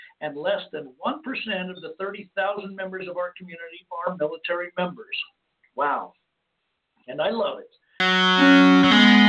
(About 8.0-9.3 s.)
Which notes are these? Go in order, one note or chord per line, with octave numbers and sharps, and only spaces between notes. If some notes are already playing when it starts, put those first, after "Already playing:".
Already playing: F#3
C#4
F#3
G#3 B3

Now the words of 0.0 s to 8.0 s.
and less than 1% of the 30,000 members of our community are military members. Wow. And I love it.